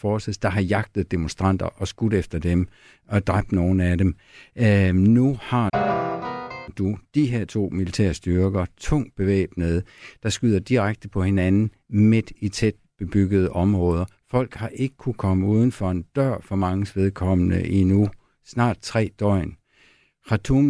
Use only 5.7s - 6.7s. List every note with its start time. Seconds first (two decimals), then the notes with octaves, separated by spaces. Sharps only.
5.73 G2 A#2 F#3 G#3 A#3 F#4
5.88 C3 E3 F3
6.22 B3 A#4
6.51 C5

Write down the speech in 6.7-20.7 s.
du de her to militære styrker, tungt bevæbnede, der skyder direkte på hinanden midt i tæt bebyggede områder. Folk har ikke kunne komme uden for en dør for mange vedkommende i nu snart tre døgn. Khartoum